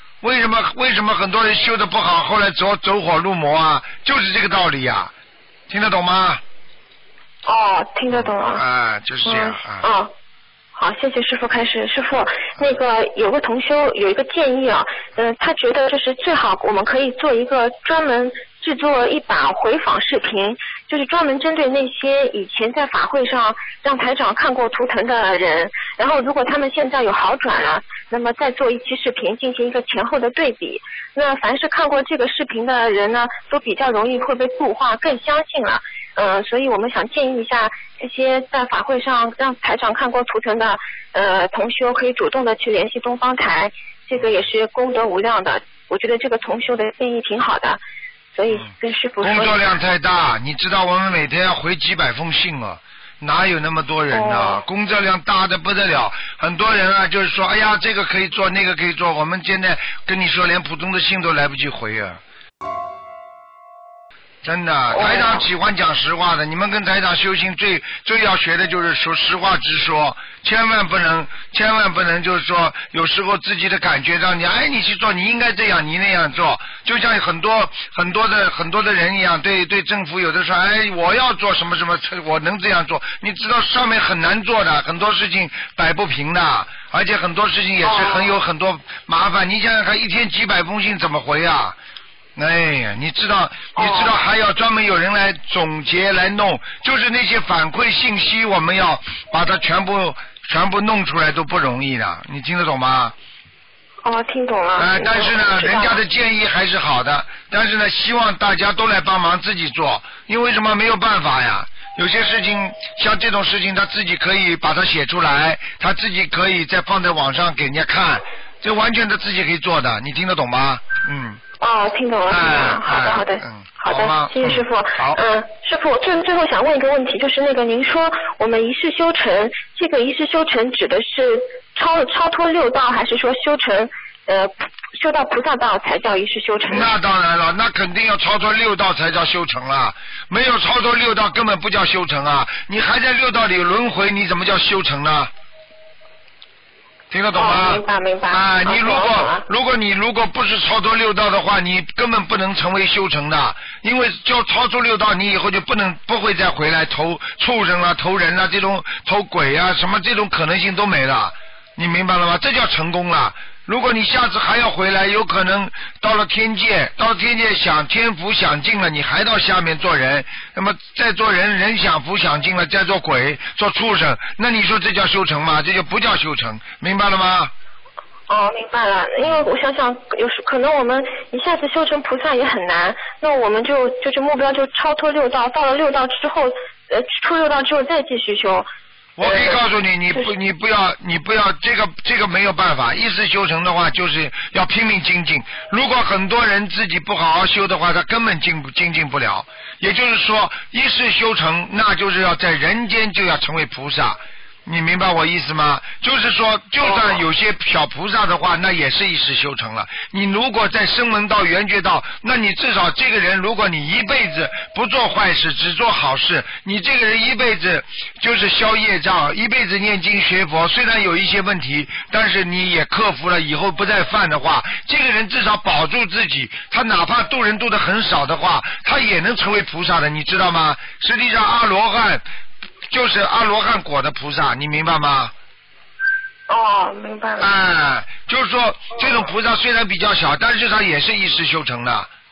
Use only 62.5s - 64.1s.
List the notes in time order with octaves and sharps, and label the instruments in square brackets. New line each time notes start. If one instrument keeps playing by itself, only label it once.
[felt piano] E5 F5 C6 C#6